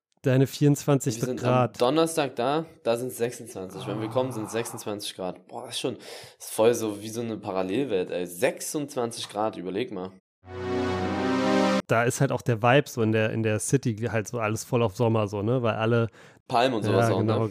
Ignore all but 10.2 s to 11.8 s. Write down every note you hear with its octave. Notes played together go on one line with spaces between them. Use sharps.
F#2 B2 F#4
G3 C4 D#4